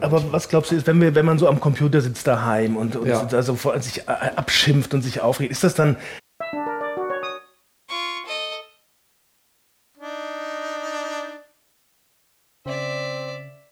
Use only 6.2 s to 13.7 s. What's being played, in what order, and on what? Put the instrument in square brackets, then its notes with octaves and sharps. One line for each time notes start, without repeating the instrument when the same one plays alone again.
[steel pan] E5
D4
A#4
D5
F#4
C#5
D#6
[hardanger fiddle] F4 C#6
A4 D#5
[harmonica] D4 D#4
[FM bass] C#3 [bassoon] C4 [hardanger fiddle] D5 E5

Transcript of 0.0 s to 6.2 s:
Aber was glaubst du, ist, wenn, wir, wenn man so am Computer sitzt daheim und, und Ja. also vor sich äh, abschimpft und sich aufregt, ist das dann